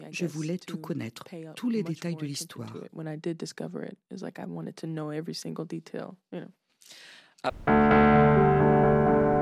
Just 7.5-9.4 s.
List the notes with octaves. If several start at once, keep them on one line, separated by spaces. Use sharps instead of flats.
D2
D2
D3
G3
D2
D2
D3